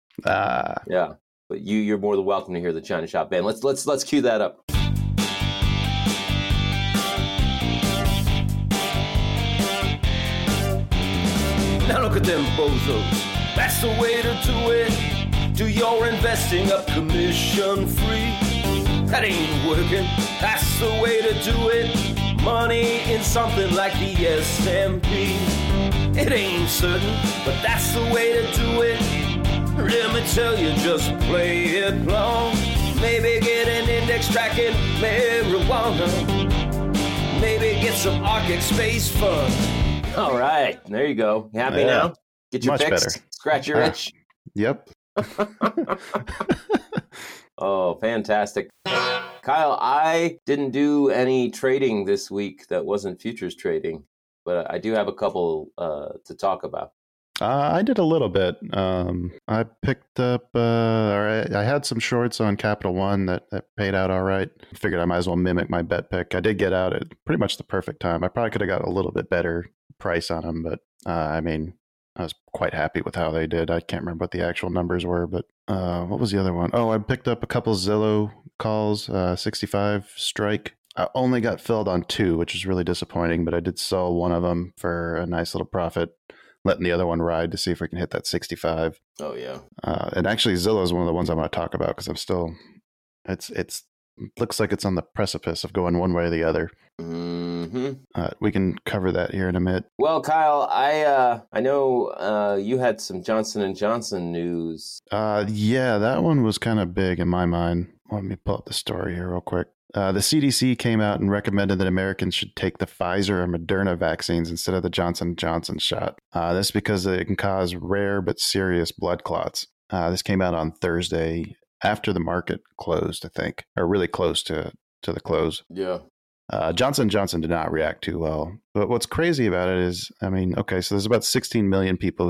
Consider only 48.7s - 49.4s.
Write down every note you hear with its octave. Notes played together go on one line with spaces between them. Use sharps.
B2 F#3 A#3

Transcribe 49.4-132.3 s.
Kyle, I didn't do any trading this week that wasn't futures trading, but I do have a couple uh, to talk about. Uh, I did a little bit. Um, I picked up, uh, or I, I had some shorts on Capital One that, that paid out all right. Figured I might as well mimic my bet pick. I did get out at pretty much the perfect time. I probably could have got a little bit better price on them, but uh, I mean, I was quite happy with how they did. I can't remember what the actual numbers were, but uh, what was the other one? Oh, I picked up a couple Zillow calls, uh, 65 strike. I only got filled on two, which is really disappointing, but I did sell one of them for a nice little profit letting the other one ride to see if we can hit that 65. Oh, yeah. Uh, and actually, Zillow is one of the ones I want to talk about because I'm still, it's, it's, looks like it's on the precipice of going one way or the other. Hmm Uh, we can cover that here in a minute. Well, Kyle, I uh, I know uh, you had some Johnson and Johnson news. Uh, yeah, that one was kind of big in my mind. Let me pull up the story here real quick. Uh, the CDC came out and recommended that Americans should take the Pfizer or Moderna vaccines instead of the Johnson Johnson shot. Uh, this because it can cause rare but serious blood clots. Uh, this came out on Thursday after the market closed, I think, or really close to to the close. Yeah. Uh, Johnson Johnson did not react too well. But what's crazy about it is, I mean, okay, so there's about 16 million people